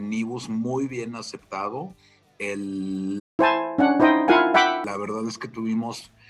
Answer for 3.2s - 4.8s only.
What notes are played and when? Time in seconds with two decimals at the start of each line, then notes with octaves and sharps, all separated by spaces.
3.39 E4 C5 G#5 A5
3.78 C#4 D4 F#5
4.00 D#4 E4 C5 D#5 G5
4.28 E4 F4 A#4 F5 F#5 G#5
4.54 E5 F#5 G5 B5 D6